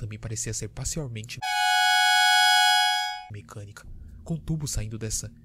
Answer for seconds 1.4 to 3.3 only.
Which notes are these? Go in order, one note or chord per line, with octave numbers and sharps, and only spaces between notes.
F#5 G#5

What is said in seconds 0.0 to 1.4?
também parecia ser parcialmente